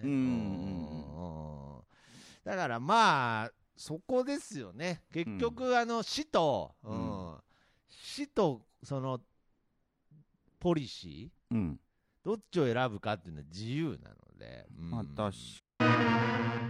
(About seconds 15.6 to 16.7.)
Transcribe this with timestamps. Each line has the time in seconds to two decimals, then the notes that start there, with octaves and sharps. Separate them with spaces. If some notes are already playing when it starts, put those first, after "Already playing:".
15.80 A#2 B3 D#4
16.01 A#3
16.07 A#2
16.21 B3
16.34 A#2